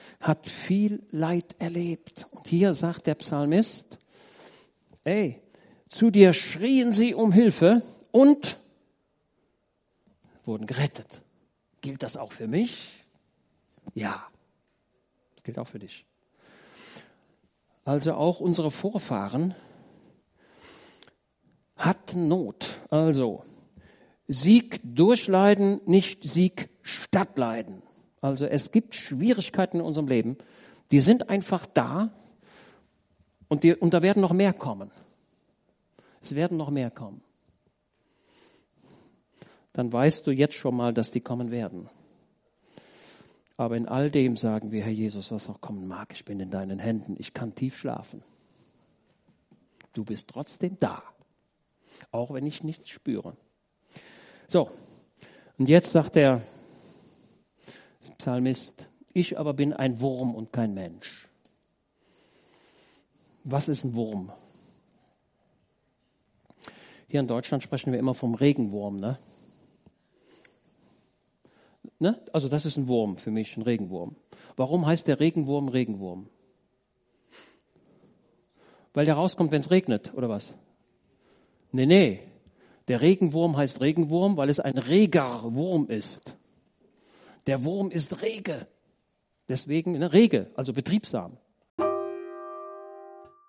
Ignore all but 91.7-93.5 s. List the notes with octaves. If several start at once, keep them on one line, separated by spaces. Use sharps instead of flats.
F4 G4 D#5 D6